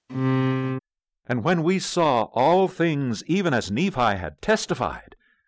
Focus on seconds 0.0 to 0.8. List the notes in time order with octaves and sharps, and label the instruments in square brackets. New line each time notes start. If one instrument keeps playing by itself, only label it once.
[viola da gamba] C3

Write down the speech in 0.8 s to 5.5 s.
And when we saw all things even as Nephi had testified,